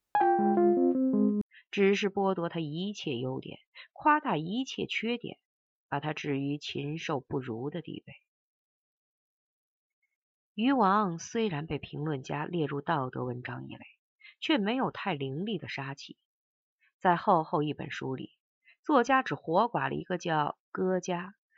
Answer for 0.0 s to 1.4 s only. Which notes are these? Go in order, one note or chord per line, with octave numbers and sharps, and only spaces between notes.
G#5
F4 G5
G#3
F4
C4
C4
G#3